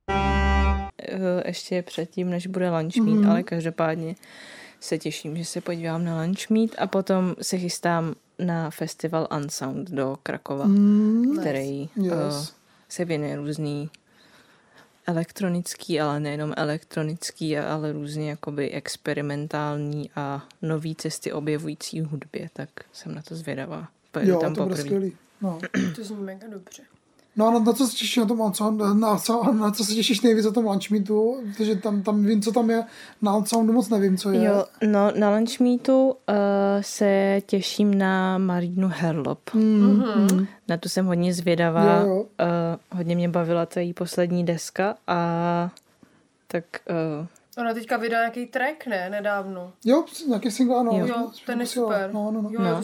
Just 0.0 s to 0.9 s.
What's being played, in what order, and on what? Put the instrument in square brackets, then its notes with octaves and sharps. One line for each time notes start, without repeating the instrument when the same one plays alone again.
[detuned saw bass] C#2 [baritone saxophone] G3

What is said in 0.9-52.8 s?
uh, ještě předtím, než bude lunch meet, Mhm. ale každopádně se těším, že se podívám na lunch meet a potom se chystám na festival Unsound do Krakova, Mm, který yes. uh, se věnuje různý elektronický, ale nejenom elektronický, ale různě jakoby experimentální a nový cesty objevující hudbě, tak jsem na to zvědavá. Pojedu jo, tam to bude skvělý. No. To zní mega dobře. No a na, na co se těšíš na tom Unsound, na, co, na co se těšíš nejvíc na tom lunch meetu, protože tam, tam vím, co tam je, na Unsoundu moc nevím, co je. Jo, no na lunch meetu uh, se těším na Marinu Herlop. Mm, Mhm. Na tu jsem hodně zvědavá. Jo, jo. Uh, hodně mě bavila ta její poslední deska a tak uh, Ona teďka vydala nějaký track, ne? Nedávno. Jo, nějaký single, ano. Jo. Jo, ten je super. No, no, no. Jo, No.